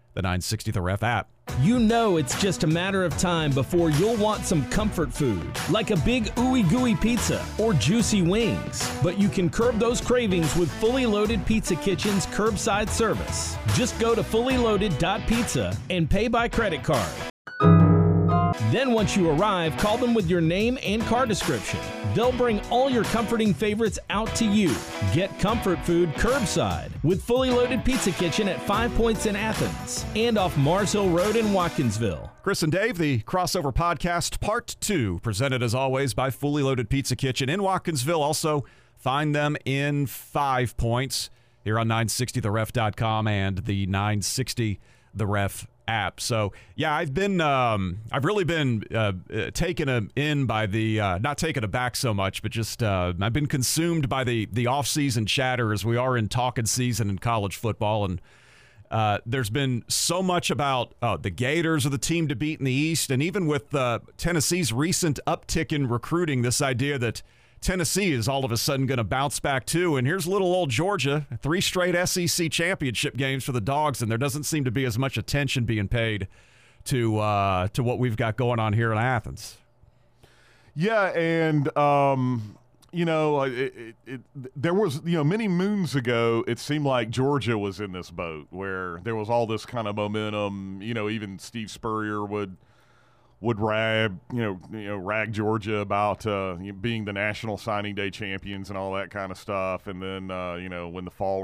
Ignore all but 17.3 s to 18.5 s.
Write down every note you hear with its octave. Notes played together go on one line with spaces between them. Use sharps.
F#6
G2 E3 F#3 E4 G#4 D#6
A#1
F5 C6 D#6